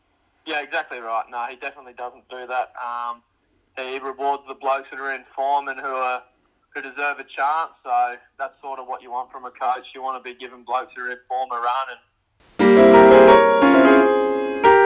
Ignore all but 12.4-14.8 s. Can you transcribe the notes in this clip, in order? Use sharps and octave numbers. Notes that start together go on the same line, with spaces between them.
G3 A#3
C4 E4
G4 A#4
G#4 C5
A#4 C#5
C#4 F4
C4 E4
G#4 C5
G4 A#4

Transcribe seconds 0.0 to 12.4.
Yeah, exactly right. No, he definitely doesn't do that. Um, he rewards the blokes that are in form and who are who deserve a chance. So that's sort of what you want from a coach. You want to be giving blokes who are in form a run and